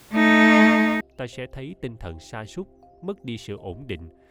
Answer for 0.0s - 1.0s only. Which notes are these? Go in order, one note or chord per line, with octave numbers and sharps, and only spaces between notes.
A3 D#4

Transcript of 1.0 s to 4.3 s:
ta sẽ thấy tinh thần sa sút, mất đi sự ổn định,